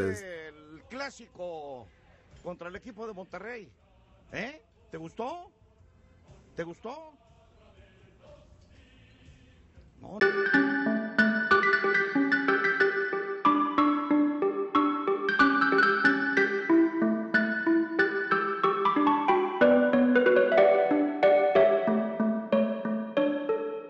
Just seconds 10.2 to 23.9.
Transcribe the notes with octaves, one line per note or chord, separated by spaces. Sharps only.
G4 F#6 A6
G6
C#4 F#6 A6
A3
A3 F#6 A6
G4 D6 F#6
B6
F#6 A6
G4
G6 B6
C#4
F#6 A6
G4 E6 G6
G6 B6
G4 F#6 A6
G4
D4 B5 D6
D4 C#6 E6
D4
G4
D4 C#6 E6
G4
G6
C#4 D6 F#6
E6 G6
G4
F#6
E6 G6
C#4 F#6 A6
G4 G6 B6
E4
A3
A3 F#6 A6
E4
G4 F#6 A6
G4 E6 G6
G4 C#6 E6
B5 D6
D4
A5 C#6
F#4 G5 B5
B3 B4 D5
B3 C#5
B4
F#4 B4
C#5
E5
G4 D5 F#5
D4
G4 D5 F#5
G4 C#5 E5
A3
A3
A3 C#5
A3
D4 C#5
A4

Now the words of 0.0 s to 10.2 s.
ustedes. el clásico contra el equipo de Monterrey? ¿Eh? ¿Te gustó? ¿Te gustó? No,